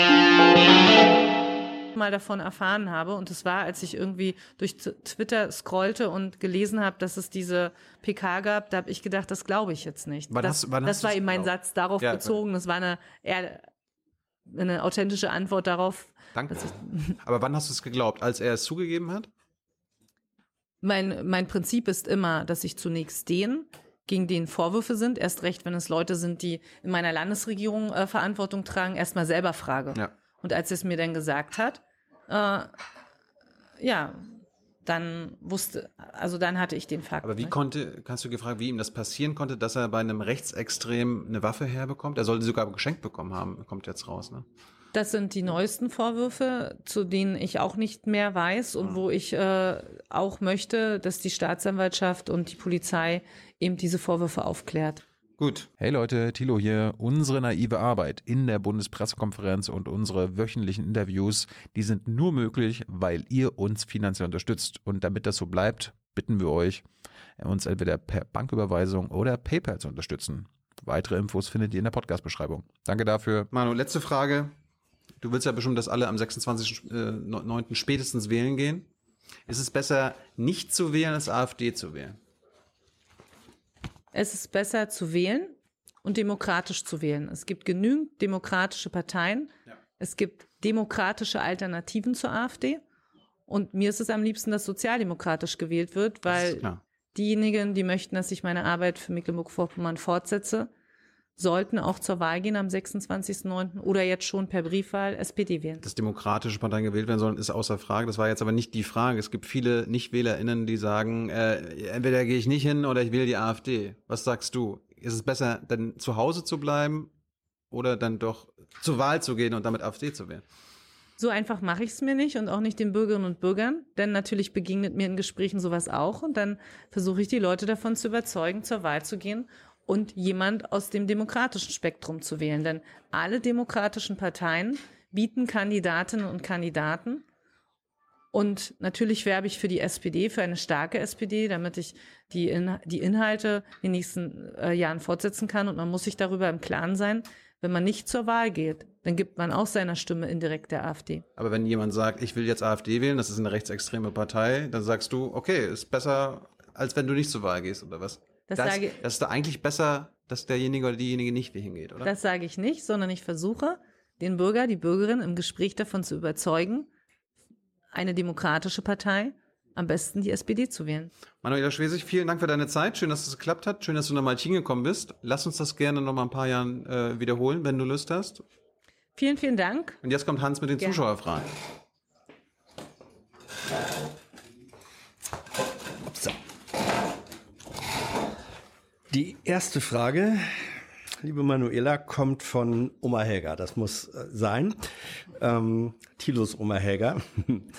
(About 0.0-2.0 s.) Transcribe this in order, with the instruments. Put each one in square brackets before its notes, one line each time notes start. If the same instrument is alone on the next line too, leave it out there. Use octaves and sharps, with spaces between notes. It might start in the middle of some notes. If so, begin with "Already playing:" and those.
Already playing: [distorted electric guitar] F3
[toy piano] D4
G#4 B4 F5 G#5
[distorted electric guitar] F3
[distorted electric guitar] F#3 [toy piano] D4
[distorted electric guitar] A3
[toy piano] G#4 B4 F5 G#5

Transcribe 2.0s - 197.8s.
Mal davon erfahren habe, und das war, als ich irgendwie durch Twitter scrollte und gelesen habe, dass es diese PK gab, da habe ich gedacht, das glaube ich jetzt nicht. Wann das hast- wann das war eben mein? Satz darauf Ja, bezogen. Das war eine eher eine authentische Antwort darauf. Danke. Aber wann hast du es geglaubt? Als er es zugegeben hat? Mein, mein Prinzip ist immer, dass ich zunächst den, gegen den Vorwürfe sind, erst recht, wenn es Leute sind, die in meiner Landesregierung äh, Verantwortung tragen, erstmal selber frage. Ja. Und als er es mir dann gesagt hat, äh, ja, dann wusste, also dann hatte ich den Fakt. Aber wie ne? konnte, kannst du gefragt, wie ihm das passieren konnte, dass er bei einem Rechtsextrem eine Waffe herbekommt? Er sollte sie sogar geschenkt bekommen haben, kommt jetzt raus, ne? Das sind die neuesten Vorwürfe, zu denen ich auch nicht mehr weiß und wo ich äh, auch möchte, dass die Staatsanwaltschaft und die Polizei eben diese Vorwürfe aufklärt. Gut. Hey Leute, Thilo hier. Unsere naive Arbeit in der Bundespressekonferenz und unsere wöchentlichen Interviews, die sind nur möglich, weil ihr uns finanziell unterstützt. Und damit das so bleibt, bitten wir euch, uns entweder per Banküberweisung oder PayPal zu unterstützen. Weitere Infos findet ihr in der Podcast-Beschreibung. Danke dafür. Manu, letzte Frage. Du willst ja bestimmt, dass alle am 26.09. spätestens wählen gehen. Ist es besser, nicht zu wählen, als AfD zu wählen? Es ist besser zu wählen und demokratisch zu wählen. Es gibt genügend demokratische Parteien. Es gibt demokratische Alternativen zur AfD. Und mir ist es am liebsten, dass sozialdemokratisch gewählt wird, weil diejenigen, die möchten, dass ich meine Arbeit für Mecklenburg-Vorpommern fortsetze, sollten auch zur Wahl gehen am 26.09. oder jetzt schon per Briefwahl SPD wählen. Dass demokratische Parteien gewählt werden sollen, ist außer Frage. Das war jetzt aber nicht die Frage. Es gibt viele NichtwählerInnen, die sagen, äh, entweder gehe ich nicht hin oder ich wähle die AfD. Was sagst du? Ist es besser, dann zu Hause zu bleiben oder dann doch zur Wahl zu gehen und damit AfD zu wählen? So einfach mache ich es mir nicht und auch nicht den Bürgerinnen und Bürgern, denn natürlich begegnet mir in Gesprächen sowas auch und dann versuche ich die Leute davon zu überzeugen, zur Wahl zu gehen und jemand aus dem demokratischen Spektrum zu wählen. Denn alle demokratischen Parteien bieten Kandidatinnen und Kandidaten und natürlich werbe ich für die SPD, für eine starke SPD, damit ich die, In die Inhalte in den nächsten äh, Jahren fortsetzen kann. Und man muss sich darüber im Klaren sein, wenn man nicht zur Wahl geht, dann gibt man auch seiner Stimme indirekt der AfD. Aber wenn jemand sagt, ich will jetzt AfD wählen, das ist eine rechtsextreme Partei, dann sagst du, okay, ist besser, als wenn du nicht zur Wahl gehst, oder was? Das das, sage- das ist doch eigentlich besser, dass derjenige oder diejenige nicht hingeht, oder? Das sage ich nicht, sondern ich versuche, den Bürger, die Bürgerin im Gespräch davon zu überzeugen, eine demokratische Partei, am besten die SPD zu wählen. Manuela Schwesig, vielen Dank für deine Zeit. Schön, dass es geklappt hat. Schön, dass du nochmal hingekommen bist. Lass uns das gerne noch mal ein paar Jahren äh, wiederholen, wenn du Lust hast. Vielen, vielen Dank. Und jetzt kommt Hans mit den Gerne. Zuschauerfragen. Die erste Frage, liebe Manuela, kommt von Oma Helga. Das muss äh, sein. Ähm, Tilos Oma Helga.